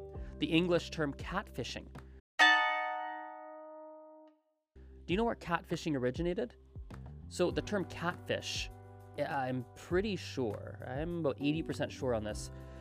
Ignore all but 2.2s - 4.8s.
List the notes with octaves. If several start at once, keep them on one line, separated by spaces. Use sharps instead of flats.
D#4 F#5 A5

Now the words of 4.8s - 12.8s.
Do you know where catfishing originated? So the term catfish i'm pretty sure i'm about 80% sure on this